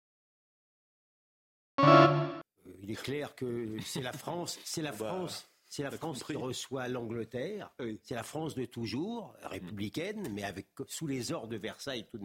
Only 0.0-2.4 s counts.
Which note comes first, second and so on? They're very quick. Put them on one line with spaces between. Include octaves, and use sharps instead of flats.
C#4 D3 E4 F4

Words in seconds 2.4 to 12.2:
Euh, il est clair que c'est la France, c'est la France, c'est la France qui reçoit l'Angleterre. Oui. C'est la France de toujours, républicaine, mais avec sous les ors de Versailles tout de